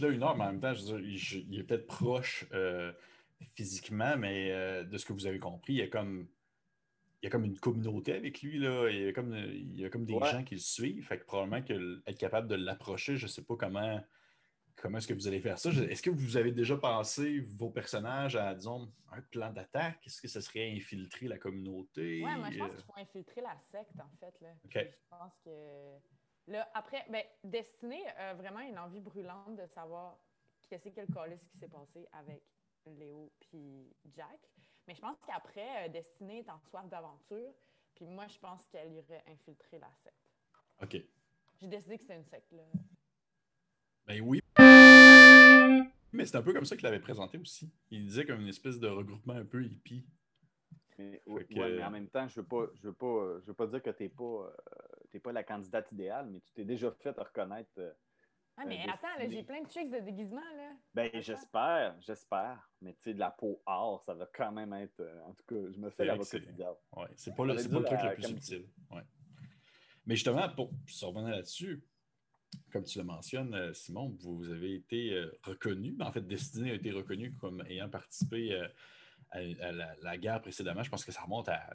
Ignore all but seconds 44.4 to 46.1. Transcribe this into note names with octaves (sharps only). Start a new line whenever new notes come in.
C4 D5